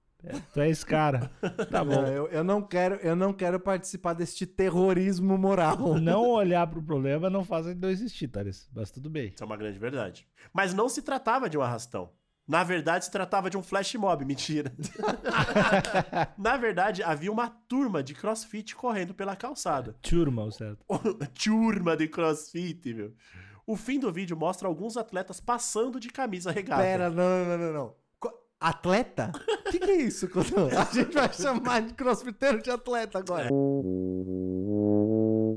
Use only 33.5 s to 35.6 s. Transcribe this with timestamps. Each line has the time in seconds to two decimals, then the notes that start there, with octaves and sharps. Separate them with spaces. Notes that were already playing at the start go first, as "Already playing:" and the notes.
Already playing: C#3
33.82 F#2
34.24 F#2
34.65 G#2
35.07 A2